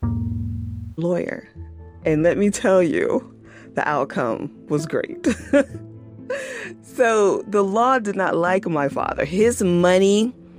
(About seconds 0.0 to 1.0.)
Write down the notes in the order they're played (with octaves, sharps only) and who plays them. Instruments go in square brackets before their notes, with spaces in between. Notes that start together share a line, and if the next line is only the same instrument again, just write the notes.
[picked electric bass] B1 E2 G#2 A#3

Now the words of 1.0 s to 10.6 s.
lawyer, and let me tell you, the outcome was great. so the law did not like my father. His money,